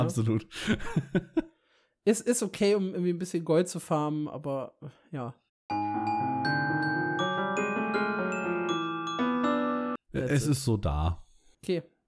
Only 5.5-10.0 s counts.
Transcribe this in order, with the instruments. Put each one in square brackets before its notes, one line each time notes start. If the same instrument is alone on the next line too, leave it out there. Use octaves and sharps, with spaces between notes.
[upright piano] G#2 [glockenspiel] G#5
[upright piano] A2
[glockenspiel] G#5
[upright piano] C3
[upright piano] D3 [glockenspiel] G6
[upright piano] D#3
[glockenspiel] G6
[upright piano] F3
[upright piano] F#3 [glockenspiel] D6
[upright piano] G3
[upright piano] G#3 [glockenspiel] D#7
[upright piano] A3
[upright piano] G#3 [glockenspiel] F6
[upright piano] F#3
[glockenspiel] E7
[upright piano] F3
[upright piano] E3 [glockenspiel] D6
[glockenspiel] D6
[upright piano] B3
[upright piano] D4 [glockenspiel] E6